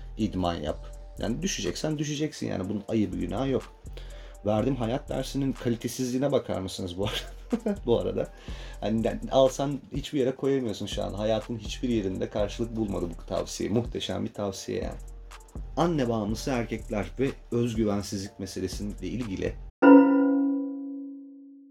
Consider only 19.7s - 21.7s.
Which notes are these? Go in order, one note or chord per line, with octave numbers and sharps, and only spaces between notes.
C#4 E4 B4 C5 F5 B5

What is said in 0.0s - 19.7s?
idman yap. Yani düşeceksen düşeceksin yani bunun ayıbı günahı yok. Verdiğim hayat dersinin kalitesizliğine bakar mısınız bu arada? bu arada. Hani alsan hiçbir yere koyamıyorsun şu an. Hayatın hiçbir yerinde karşılık bulmadı bu tavsiye. Muhteşem bir tavsiye yani. Anne bağımlısı erkekler ve özgüvensizlik meselesiyle ilgili